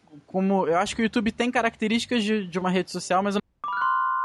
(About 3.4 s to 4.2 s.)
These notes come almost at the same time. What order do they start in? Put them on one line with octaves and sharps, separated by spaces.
D6 B5 F6 F#6 C6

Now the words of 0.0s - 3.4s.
Como, eu acho que o YouTube tem características de, de uma rede social, mas eu